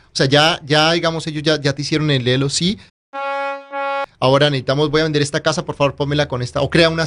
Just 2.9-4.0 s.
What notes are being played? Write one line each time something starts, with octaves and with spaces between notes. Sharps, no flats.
C#4
C#4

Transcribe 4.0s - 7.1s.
ahora necesitamos, voy a vender esta casa, por favor, pónmela con esta, o crea una